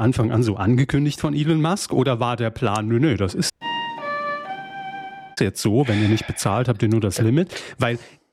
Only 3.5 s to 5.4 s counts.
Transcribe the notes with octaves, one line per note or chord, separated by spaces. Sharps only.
A#5
D5
G5